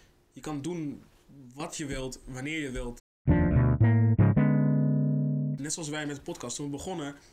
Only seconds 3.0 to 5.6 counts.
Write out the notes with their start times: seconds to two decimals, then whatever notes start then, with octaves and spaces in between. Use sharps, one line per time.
3.27 F1 D#2 F3 D4
3.51 D2 B2
3.80 A2 A#3
4.19 G#2 C#3 F3 G#3
4.36 D3 G#3 B3 C#4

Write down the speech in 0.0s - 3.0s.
Je kan doen wat je wilt, wanneer je wilt.